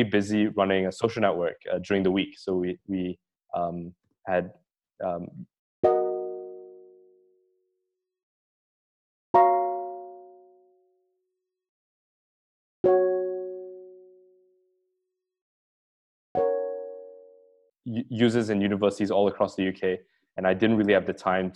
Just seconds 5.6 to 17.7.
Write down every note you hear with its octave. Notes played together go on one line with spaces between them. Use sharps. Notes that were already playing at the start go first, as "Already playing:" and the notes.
F#4 A#4 D#5 F#5
F#4 C#5 F5 A#5 C#6
F#4 C#5 F#5
A#4 C#5 F#5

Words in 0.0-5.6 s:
busy running a social network uh, during the week. So we we um, had um,